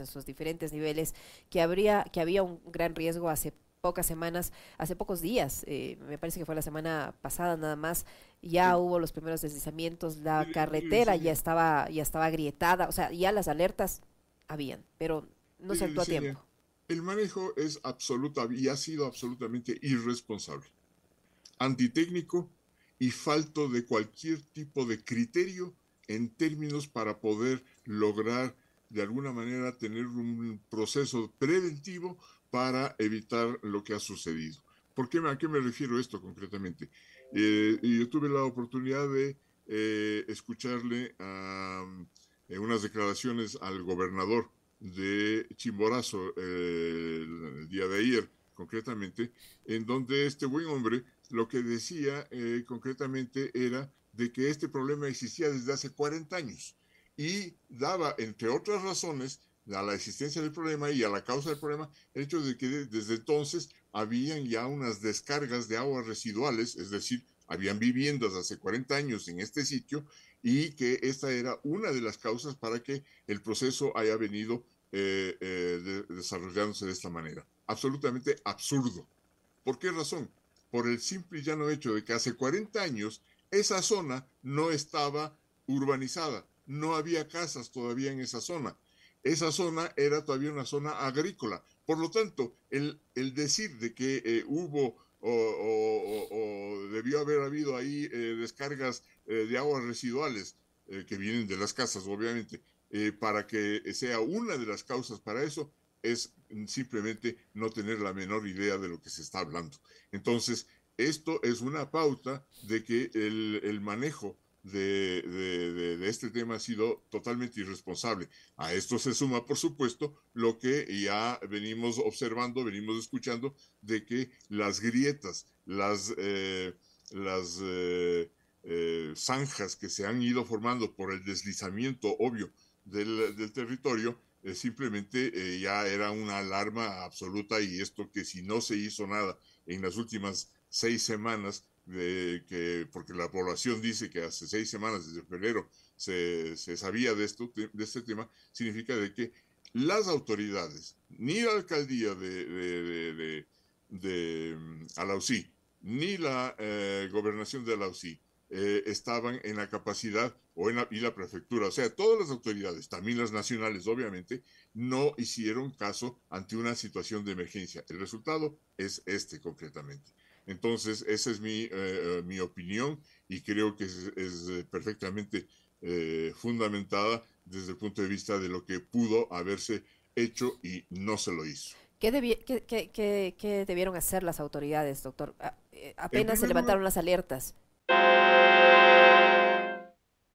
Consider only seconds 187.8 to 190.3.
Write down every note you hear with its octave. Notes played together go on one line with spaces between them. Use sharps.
F#3 G#3 C4 F4 C5 F5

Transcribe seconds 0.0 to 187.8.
sus diferentes niveles que habría, que había un gran riesgo hace pocas semanas, hace pocos días, eh, me parece que fue la semana pasada nada más, ya hubo los primeros deslizamientos, la carretera ya estaba ya estaba agrietada, o sea, ya las alertas habían, pero no se actuó a tiempo. El manejo es absoluta y ha sido absolutamente irresponsable, antitécnico y falto de cualquier tipo de criterio en términos para poder lograr de alguna manera tener un proceso preventivo para evitar lo que ha sucedido. ¿Por qué, ¿A qué me refiero esto concretamente? Eh, yo tuve la oportunidad de eh, escucharle a, eh, unas declaraciones al gobernador de Chimborazo el, día de ayer, concretamente, en donde este buen hombre lo que decía concretamente era de que este problema existía desde hace 40 años y daba, entre otras razones, a la existencia del problema y a la causa del problema, el hecho de que desde entonces habían ya unas descargas de aguas residuales, es decir, habían viviendas hace 40 años en este sitio y que esta era una de las causas para que el proceso haya venido eh, eh, desarrollándose de esta manera. Absolutamente absurdo. ¿Por qué razón? Por el simple y llano hecho de que hace 40 años esa zona no estaba urbanizada, no había casas todavía en esa zona esa zona era todavía una zona agrícola. Por lo tanto, el, el decir de que eh, hubo o, debió haber habido ahí eh, descargas eh, de aguas residuales que vienen de las casas, obviamente, para que sea una de las causas para eso, es simplemente no tener la menor idea de lo que se está hablando. Entonces, esto es una pauta de que el, el manejo de, este tema ha sido totalmente irresponsable. A esto se suma, por supuesto, lo que ya venimos observando, venimos escuchando, de que las grietas, las, eh, las eh, eh, zanjas que se han ido formando por el deslizamiento obvio del, del territorio, simplemente ya era una alarma absoluta y esto que si no se hizo nada en las últimas seis semanas, de que, porque la población dice que hace seis semanas, desde febrero, se, se sabía de, esto, de este tema, significa de que las autoridades, ni la alcaldía de, de, de, de mm, Alausí, ni la eh, gobernación de Alausí, eh, estaban en la capacidad, o en la, y la prefectura, o sea, todas las autoridades, también las nacionales, obviamente, no hicieron caso ante una situación de emergencia. El resultado es este concretamente. Entonces, esa es mi, eh, eh, mi opinión y creo que es, eh, perfectamente fundamentada desde el punto de vista de lo que pudo haberse hecho y no se lo hizo. ¿Qué, debieron hacer las autoridades, doctor? Ah, eh, apenas se levantaron las alertas.